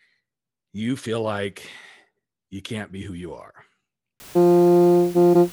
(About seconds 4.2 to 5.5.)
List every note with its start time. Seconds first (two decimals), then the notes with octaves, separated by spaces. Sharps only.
4.35 F3
5.15 F3
5.35 F3